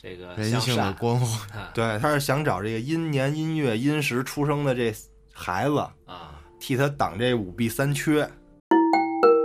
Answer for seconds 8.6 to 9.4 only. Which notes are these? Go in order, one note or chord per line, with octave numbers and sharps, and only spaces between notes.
E4
G5
A#4